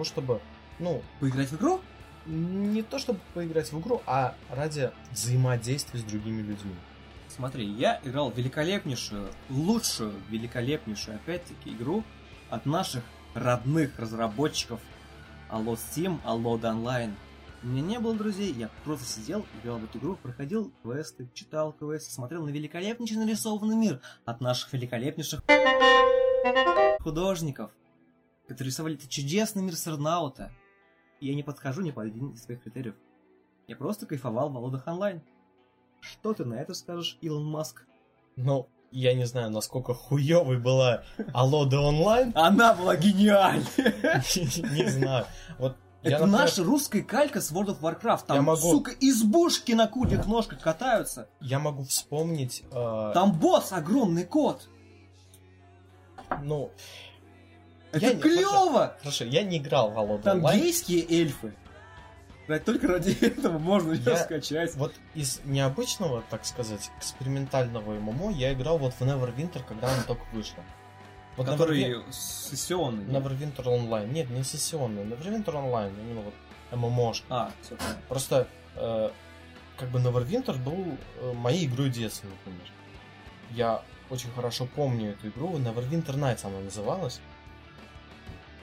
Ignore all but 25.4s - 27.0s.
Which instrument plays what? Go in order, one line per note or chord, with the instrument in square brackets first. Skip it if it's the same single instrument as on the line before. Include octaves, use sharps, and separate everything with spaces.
[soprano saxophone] D4 [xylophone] C5
[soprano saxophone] C4
[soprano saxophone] C4 [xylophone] B4
[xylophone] C5
[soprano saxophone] B3
C4
F4
[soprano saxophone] G4 [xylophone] D#5